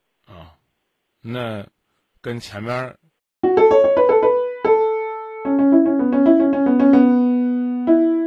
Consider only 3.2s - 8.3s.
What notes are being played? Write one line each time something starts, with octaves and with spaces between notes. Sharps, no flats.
F#4
A4
C#5
C#5
B4
A4
B4
A4
C#4
C#4
E4
C#4
B3
C#4
E4
C#4
C#4
B3
C#4
B3
E4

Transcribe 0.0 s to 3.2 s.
啊，那跟前面